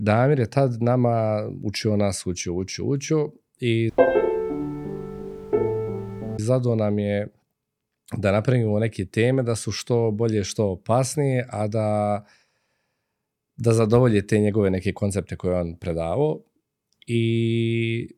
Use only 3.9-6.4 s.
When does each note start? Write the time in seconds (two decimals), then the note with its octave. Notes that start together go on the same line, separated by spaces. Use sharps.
3.98 C5
4.15 F#3 A4
4.50 D3
4.84 G3
5.19 G3
5.52 A2 A4
5.87 G3
6.21 A2